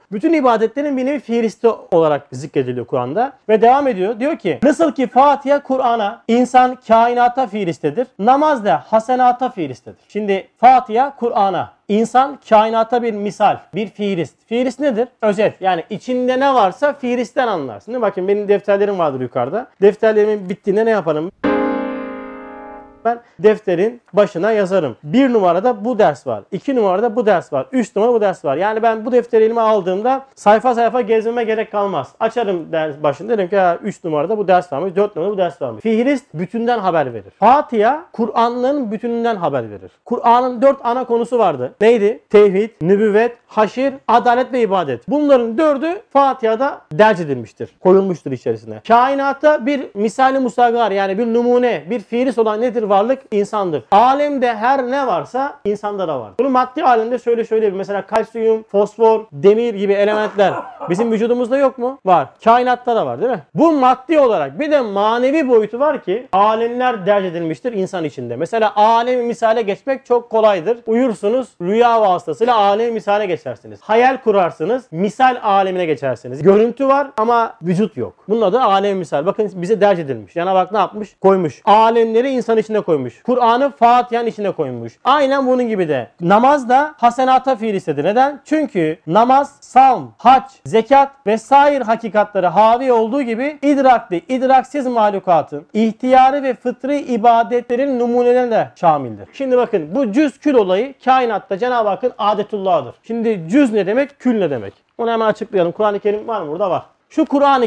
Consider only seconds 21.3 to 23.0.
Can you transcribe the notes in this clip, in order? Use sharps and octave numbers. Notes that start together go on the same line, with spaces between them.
G#3 A#3 C4 D4 G#4 D#5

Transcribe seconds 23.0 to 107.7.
ben? Defterin başına yazarım. Bir numarada bu ders var. iki numarada bu ders var. Üç numara bu ders var. Yani ben bu defteri elime aldığımda sayfa sayfa gezmeme gerek kalmaz. Açarım ders başında derim ki ya 3 numarada bu ders varmış, 4 numarada bu ders varmış. Fiilist bütünden haber verir. Fatiha Kur'an'ın bütününden haber verir. Kur'an'ın 4 ana konusu vardı. Neydi? Tevhid, nübüvvet, haşir, adalet ve ibadet. Bunların dördü Fatiha'da derc edilmiştir. Koyulmuştur içerisine. Kainatta bir misali musagar yani bir numune, bir fiilis olan nedir varlık? insandır. Alemde her ne varsa insanda da var. Bunu maddi alemde şöyle şöyle bir mesela kalsiyum, fosfor, demir gibi elementler bizim vücudumuzda yok mu? Var. Kainatta da var değil mi? Bu maddi olarak bir de manevi boyutu var ki alemler derc edilmiştir insan içinde. Mesela alemi misale geçmek çok kolaydır. Uyursunuz rüya vasıtasıyla alemi misale geçersiniz. Hayal kurarsınız misal alemine geçersiniz. Görüntü var ama vücut yok. Bunun adı alem misal. Bakın bize derc edilmiş. Cenab-ı Hak ne yapmış? Koymuş. Alemleri insan içine koymuş. Kur'an'ı Fatiha'nın içine koymuş. Aynen bunun gibi de. Namaz da hasenata fiilistedir. Neden? Çünkü namaz, savm, hac, zekat ve sair hakikatları havi olduğu gibi idrakli, idraksiz mahlukatın ihtiyarı ve fıtri ibadetlerin numunelerine de şamildir. Şimdi bakın bu cüz kül olayı kainatta Cenab-ı Hakk'ın adetullahıdır. Şimdi cüz ne demek? Kül ne demek? Onu hemen açıklayalım. Kur'an-ı Kerim var mı? Burada var. Şu Kur'an-ı